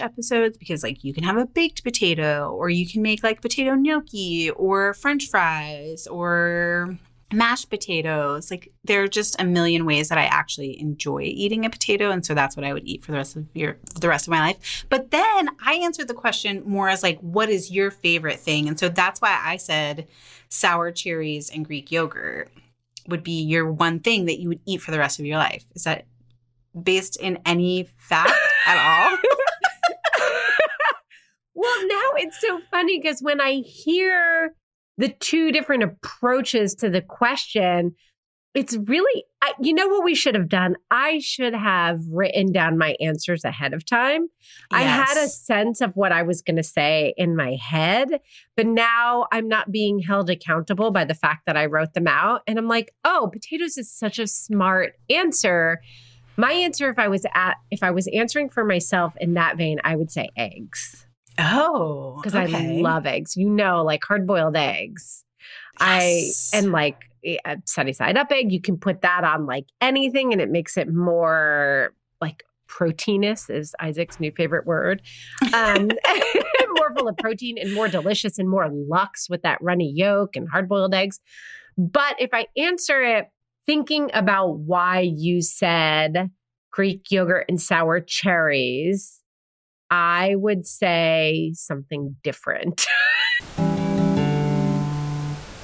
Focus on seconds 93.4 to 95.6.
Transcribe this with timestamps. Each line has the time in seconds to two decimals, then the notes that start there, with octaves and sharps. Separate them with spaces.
93.58 E3 G3 C#4 G4 D5
93.77 E3
93.97 E3
94.17 D3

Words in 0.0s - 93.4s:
episodes because like you can have a baked potato or you can make like potato gnocchi or french fries or mashed potatoes. Like there are just a million ways that I actually enjoy eating a potato and so that's what I would eat for the rest of your the rest of my life. But then I answered the question more as like what is your favorite thing? And so that's why I said sour cherries and Greek yogurt would be your one thing that you would eat for the rest of your life. Is that based in any fact at all? Well, now it's so funny because when I hear the two different approaches to the question, it's really, I, you know what we should have done? I should have written down my answers ahead of time. I had a sense of what I was going to say in my head, but now I'm not being held accountable by the fact that I wrote them out. And I'm like, oh, potatoes is such a smart answer. My answer, if I was at, if I was answering for myself in that vein, I would say eggs Oh, because I love eggs. You know, like hard boiled eggs. Yes. I and like a sunny side up egg. You can put that on like anything, and it makes it more like proteinous is Isaac's new favorite word. Um, more full of protein and more delicious and more luxe with that runny yolk and hard boiled eggs. But if I answer it thinking about why you said Greek yogurt and sour cherries, I would say something different.